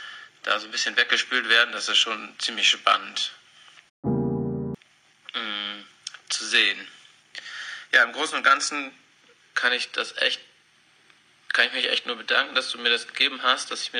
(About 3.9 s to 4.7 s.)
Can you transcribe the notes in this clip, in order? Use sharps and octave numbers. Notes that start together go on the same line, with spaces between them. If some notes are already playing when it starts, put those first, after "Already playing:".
E2 C#3 E3 G3 A#3